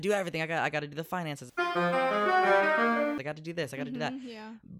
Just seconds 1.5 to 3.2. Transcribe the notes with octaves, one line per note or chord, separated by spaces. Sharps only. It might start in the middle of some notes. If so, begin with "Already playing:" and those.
F4
F3
C4
G#3
F#4
G3
D#4
A#3
D4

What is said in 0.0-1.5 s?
do everything. I got i gotta do the finances.